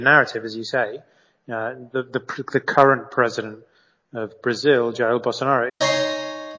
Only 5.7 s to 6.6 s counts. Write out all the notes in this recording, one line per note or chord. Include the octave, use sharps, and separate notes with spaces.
D#4 C#5 G#5 A#5 C6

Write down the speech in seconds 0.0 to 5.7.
narrative, as you say, uh, the, the the current president of Brazil, Jair Bolsonaro,